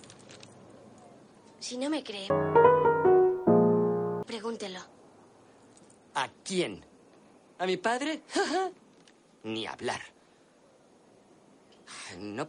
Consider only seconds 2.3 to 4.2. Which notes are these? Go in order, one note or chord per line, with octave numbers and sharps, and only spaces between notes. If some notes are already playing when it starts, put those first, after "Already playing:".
Already playing: F#2 D#3 G#3 C#5
A#4
B4
A#4
F#4
A#2 F3 G#3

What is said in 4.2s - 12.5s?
pregúntelo. ¿A quién? ¿A mi padre? Ni hablar. No